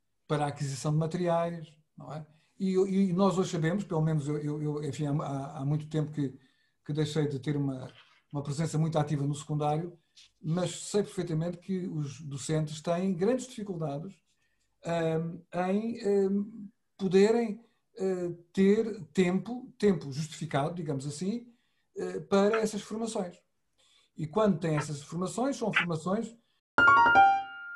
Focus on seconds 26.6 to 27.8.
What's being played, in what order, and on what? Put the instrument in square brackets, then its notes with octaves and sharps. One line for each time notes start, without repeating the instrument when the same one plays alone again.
[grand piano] F6
C#6
A#5
F6
G5